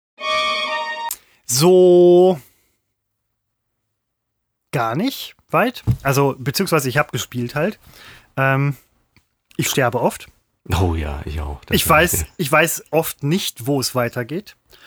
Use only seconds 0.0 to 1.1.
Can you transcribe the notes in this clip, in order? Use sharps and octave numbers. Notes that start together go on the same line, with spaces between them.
D#5 C#6 D6
A#5